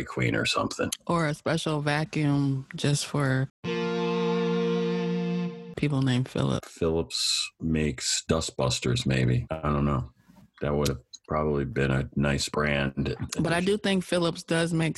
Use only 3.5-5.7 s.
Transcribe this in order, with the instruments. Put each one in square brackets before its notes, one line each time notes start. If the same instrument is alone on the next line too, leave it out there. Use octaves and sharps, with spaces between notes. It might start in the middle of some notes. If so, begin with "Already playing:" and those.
[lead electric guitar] F3 [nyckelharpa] A#3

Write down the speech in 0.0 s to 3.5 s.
Queen or something. Or a special vacuum just for